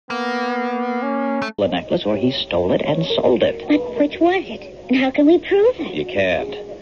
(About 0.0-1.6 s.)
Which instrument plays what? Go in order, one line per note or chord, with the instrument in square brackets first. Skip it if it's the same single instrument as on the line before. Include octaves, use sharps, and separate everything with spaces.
[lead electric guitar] A#3 [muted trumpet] B3
[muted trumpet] C#4
[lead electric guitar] A3